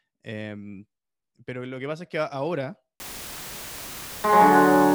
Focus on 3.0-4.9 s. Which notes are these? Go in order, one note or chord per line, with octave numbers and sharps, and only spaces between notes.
G#3
F#3
D3